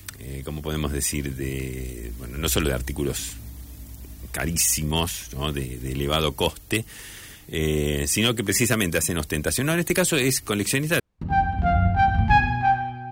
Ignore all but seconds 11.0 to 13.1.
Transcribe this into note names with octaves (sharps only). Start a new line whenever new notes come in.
F2
F#2 G5
F2
F2
E2
F2 F5
F#2
G#2
A2 G5
G#2
A#2
A2
B2 G#5
G5